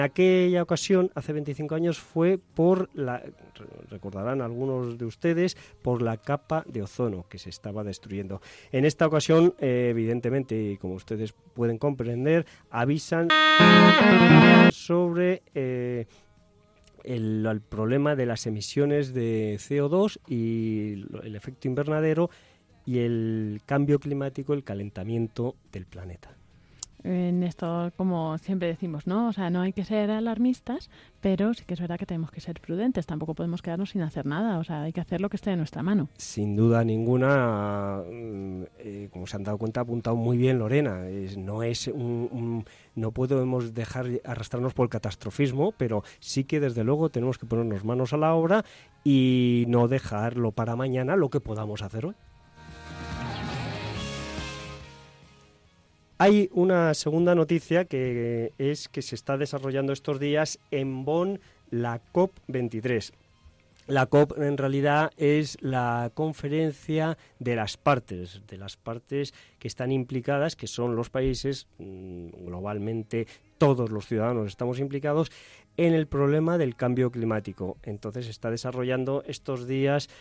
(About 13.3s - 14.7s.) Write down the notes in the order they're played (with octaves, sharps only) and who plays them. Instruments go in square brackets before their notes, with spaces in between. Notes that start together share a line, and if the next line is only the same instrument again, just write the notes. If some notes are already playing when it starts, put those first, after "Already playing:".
Already playing: [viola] D#4
[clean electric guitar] F3 G#3
[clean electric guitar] G#3 [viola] A#3
[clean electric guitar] F#3
F3
D#3 F#3
F3 G#3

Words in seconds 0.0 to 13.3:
aquella ocasión, hace 25 años, fue por la, recordarán algunos de ustedes, por la capa de ozono que se estaba destruyendo. En esta ocasión, eh, evidentemente, y como ustedes pueden comprender, avisan